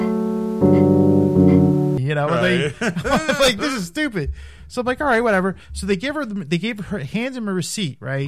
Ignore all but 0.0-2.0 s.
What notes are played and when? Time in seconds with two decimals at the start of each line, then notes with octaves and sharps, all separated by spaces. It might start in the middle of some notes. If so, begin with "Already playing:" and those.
Already playing: F#3 A3
0.61 G2 D3 F#3
1.35 F#2 D3 F#3
1.54 D3